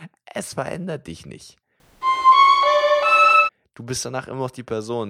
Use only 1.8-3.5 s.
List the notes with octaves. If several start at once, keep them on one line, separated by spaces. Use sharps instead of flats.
C6
C#6
D5
E6